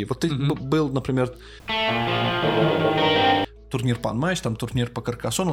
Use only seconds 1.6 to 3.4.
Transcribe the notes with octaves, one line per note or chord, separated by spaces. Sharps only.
A3
A#2
F3
F3
A2 D#3
A2
D#3
G2
A2 D#3
G2 A#4
C4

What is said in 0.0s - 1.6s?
Вот ты б- был, например,